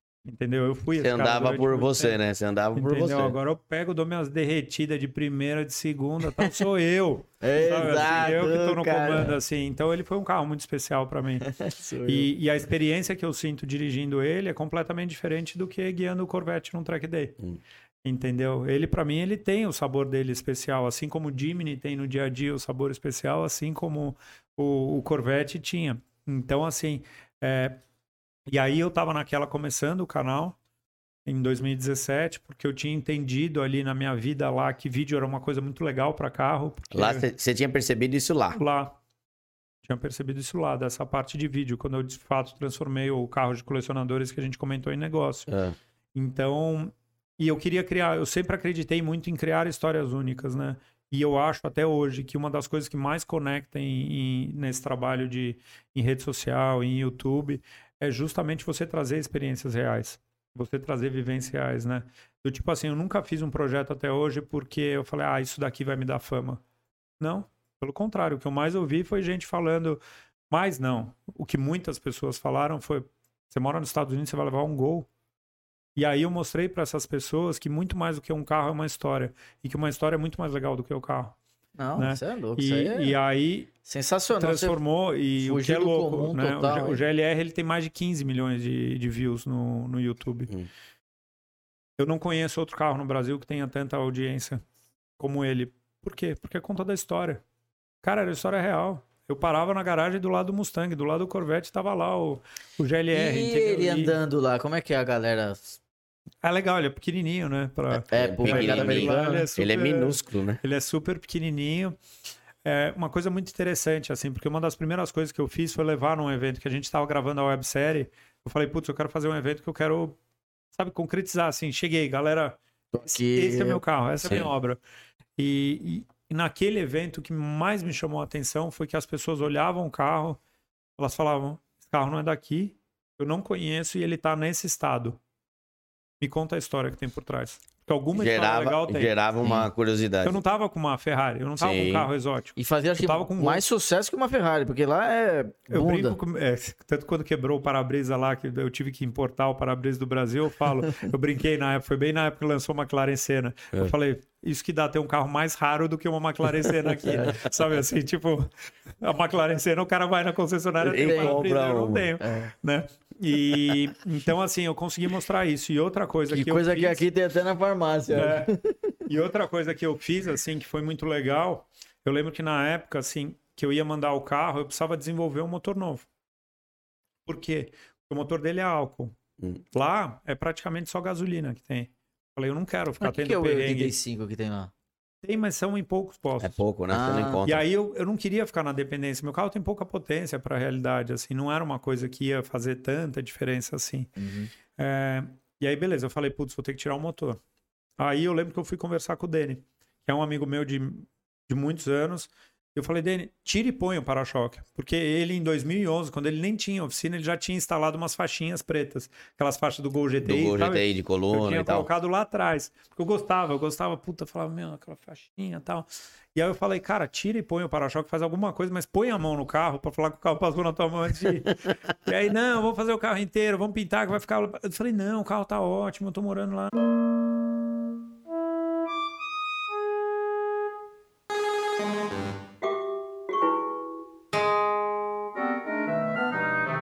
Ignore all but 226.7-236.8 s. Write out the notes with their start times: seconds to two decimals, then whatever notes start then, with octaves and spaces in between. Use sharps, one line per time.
226.73 A#3 A#4 D5
228.27 E4
228.86 D6
229.19 D#6
229.70 G#4
231.30 G#4
231.79 G#3
232.11 G2
232.62 F#4 G4 E5 G5 D6
233.29 F#4 G#4 C#6
233.42 E4 B4 G#5
234.33 G#3
235.35 G3 B3 C4 F#4 A4 A#4
235.65 G#3 A3 D4 D#4 A#4
235.87 B2 D#3 A3 E5
236.16 B3 D4 F6
236.31 G2 B2 F3 G#3 D#4
236.66 C3 D#3 A3